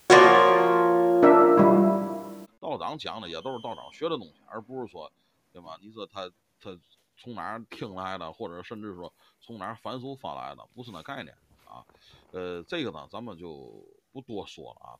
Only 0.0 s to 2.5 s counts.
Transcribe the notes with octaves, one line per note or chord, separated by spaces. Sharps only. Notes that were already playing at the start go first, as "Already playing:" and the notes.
F3 A#3 F#4 C#5 D5
D4 A#4 E5
G3 E4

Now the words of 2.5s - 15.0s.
道长讲的也都是道长学的东西，而不是说，对吧？你说他他从哪儿听来的，或者甚至说从哪儿反复翻来的，不是那概念啊。呃，这个呢，咱们就不多说了啊。